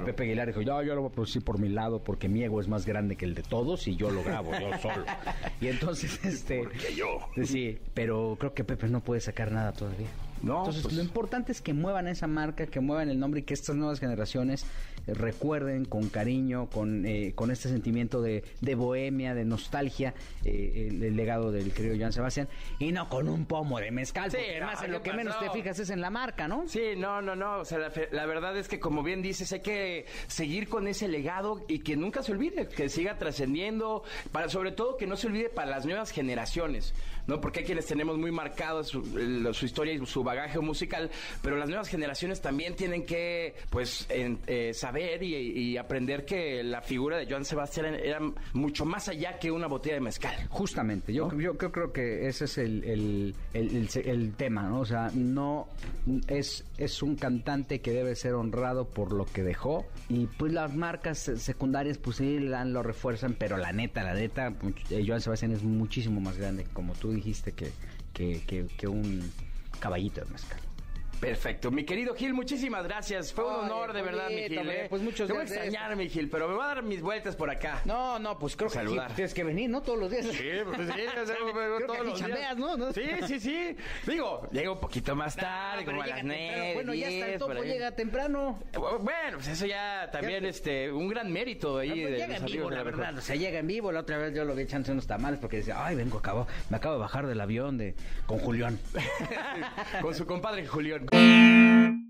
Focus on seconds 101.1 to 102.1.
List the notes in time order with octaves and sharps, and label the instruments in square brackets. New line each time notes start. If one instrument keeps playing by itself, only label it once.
[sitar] F3 A3 [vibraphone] A#3